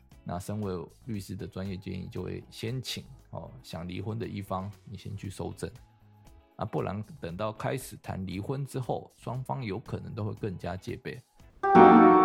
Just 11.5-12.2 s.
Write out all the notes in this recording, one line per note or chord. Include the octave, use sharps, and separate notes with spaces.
G4
F#3 A#3 D#4 F#4 A4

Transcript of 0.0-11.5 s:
那身为律师的专业建议就会先请哦想离婚的一方，你先去搜证啊，不然等到开始谈离婚之后，双方有可能都会更加戒备。